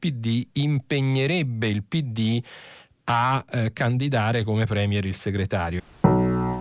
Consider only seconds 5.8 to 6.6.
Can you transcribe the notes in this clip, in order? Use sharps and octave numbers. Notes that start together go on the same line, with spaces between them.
B1